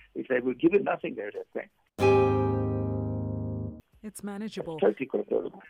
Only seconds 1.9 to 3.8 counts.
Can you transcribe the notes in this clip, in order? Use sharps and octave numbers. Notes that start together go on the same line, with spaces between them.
D#2 G#2 C4 G4 G#5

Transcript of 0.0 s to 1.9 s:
If they were given nothing, they would have pain.